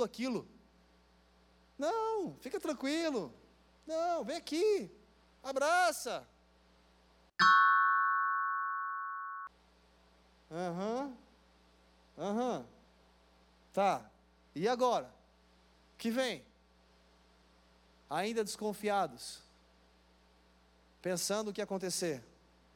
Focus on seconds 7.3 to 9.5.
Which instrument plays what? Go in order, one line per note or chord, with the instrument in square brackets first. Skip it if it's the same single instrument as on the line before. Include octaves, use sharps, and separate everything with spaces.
[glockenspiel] C#6 E6 F#6 G6 A6